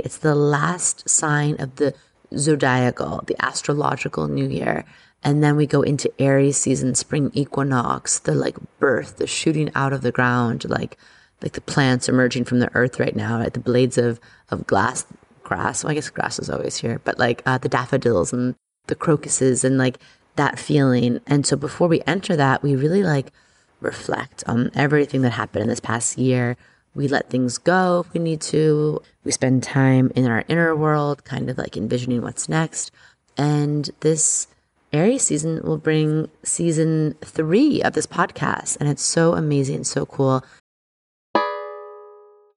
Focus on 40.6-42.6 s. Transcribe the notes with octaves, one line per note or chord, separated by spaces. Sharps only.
G#4 B4 D5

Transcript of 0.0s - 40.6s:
It's the last sign of the zodiacal, the astrological new year. And then we go into Aries season, spring equinox, the like birth, the shooting out of the ground, like like the plants emerging from the earth right now, right? The blades of of glass grass. Well, I guess grass is always here, but like uh, the daffodils and the crocuses and like that feeling. And so before we enter that, we really like reflect on everything that happened in this past year. We let things go if we need to. We spend time in our inner world, kind of like envisioning what's next. And this Aries season will bring season three of this podcast. And it's so amazing, so cool